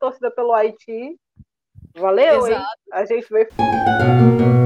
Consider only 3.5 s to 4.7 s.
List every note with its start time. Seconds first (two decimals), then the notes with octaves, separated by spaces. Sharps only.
3.59 G#5
3.72 G5
3.86 F#5
3.99 B2 F5
4.19 A#3
4.39 B2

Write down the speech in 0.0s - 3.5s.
torcida pelo Haiti, valeu, Exato. hein? A gente veio